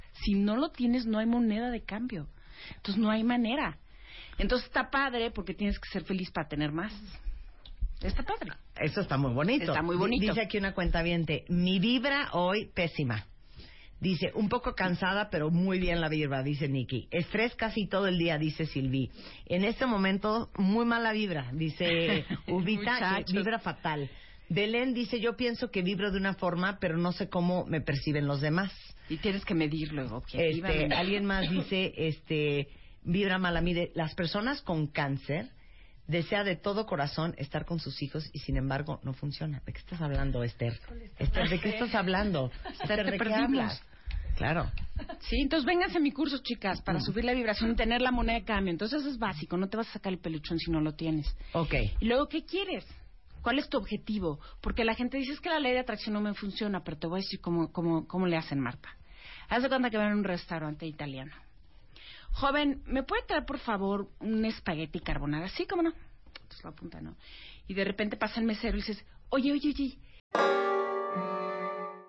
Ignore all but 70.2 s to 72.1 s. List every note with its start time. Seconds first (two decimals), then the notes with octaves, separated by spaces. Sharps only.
70.35 A#3 C#4 G4 G#4 D5
71.11 F#3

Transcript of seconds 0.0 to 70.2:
Si no lo tienes, no hay moneda de cambio. Entonces no hay manera. Entonces está padre porque tienes que ser feliz para tener más. Está padre. eso está muy bonito. Está muy bonito. Dice aquí una cuenta mi vibra hoy pésima. Dice, un poco cansada, pero muy bien la vibra, dice Nikki. Estrés casi todo el día, dice Silvi. En este momento, muy mala vibra, dice Ubita, vibra fatal. Belén dice, yo pienso que vibro de una forma, pero no sé cómo me perciben los demás. Y tienes que medirlo Este, alguien más dice, este, vibra mala. Mire, las personas con cáncer desea de todo corazón estar con sus hijos y sin embargo no funciona. ¿De qué estás hablando, Esther? Esther, ¿de qué estás hablando? Esther, ¿de qué hablas? Claro. Sí, entonces vénganse a mi curso, chicas, Mm. para subir la vibración y tener la moneda de cambio. Entonces es básico, no te vas a sacar el peluchón si no lo tienes. Ok. Y luego, ¿qué quieres? ¿Cuál es tu objetivo? Porque la gente dice es que la ley de atracción no me funciona, pero te voy a decir cómo, cómo, cómo le hacen, Marta. Haz de cuenta que van a un restaurante italiano. Joven, ¿me puede traer, por favor, un espagueti carbonara? Sí, cómo no. Entonces lo apunta, ¿no? Y de repente pasa el mesero y dices, oye, oye, oye,